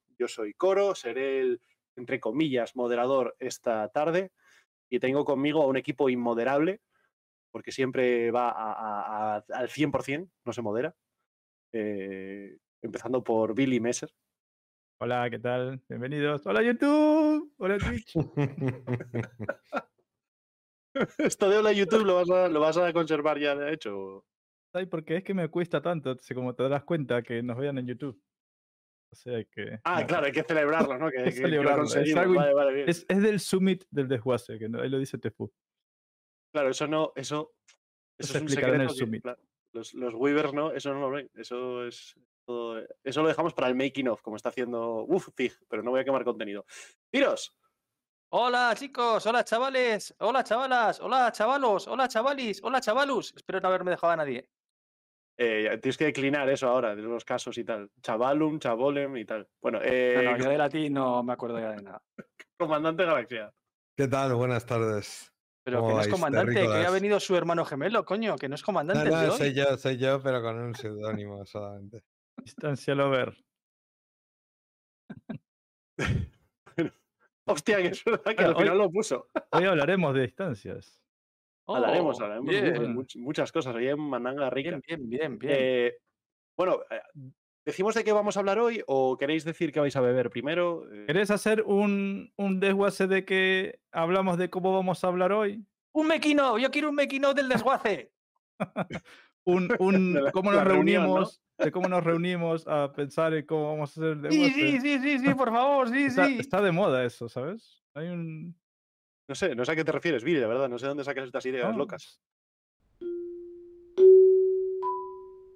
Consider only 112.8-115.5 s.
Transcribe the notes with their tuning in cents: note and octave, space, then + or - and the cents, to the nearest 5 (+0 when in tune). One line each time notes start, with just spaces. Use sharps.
F4 -5
F#4 +35
B5 +10